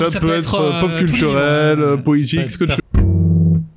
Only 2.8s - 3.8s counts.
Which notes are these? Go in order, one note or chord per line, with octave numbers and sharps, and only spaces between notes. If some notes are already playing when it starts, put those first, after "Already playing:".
F#2 E3